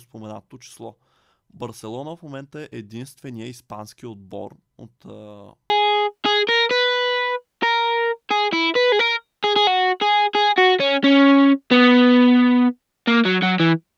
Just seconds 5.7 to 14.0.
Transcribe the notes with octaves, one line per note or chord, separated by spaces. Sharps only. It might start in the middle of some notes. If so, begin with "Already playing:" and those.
Already playing: G#4
G#4
A#4
B4
A#4
G#4
E4
B4
G#4
A#4
G#4
G#4
F#4
G#4
G#4
F#4
C#4
C#4
B3
A#3
F#3
F#3
E3